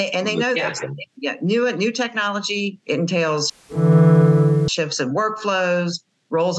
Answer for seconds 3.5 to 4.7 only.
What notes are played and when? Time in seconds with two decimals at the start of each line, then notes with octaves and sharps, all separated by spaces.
3.73 D3 E3